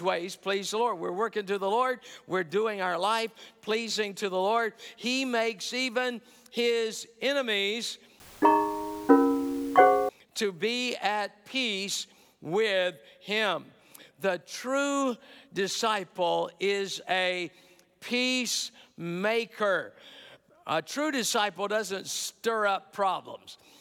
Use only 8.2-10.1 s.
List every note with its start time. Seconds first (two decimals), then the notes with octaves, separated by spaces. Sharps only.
8.42 D#4 G#4 D#5 A#5 C#6
9.09 C#4 F4 A#4
9.76 G#4 C5 F#5 C#6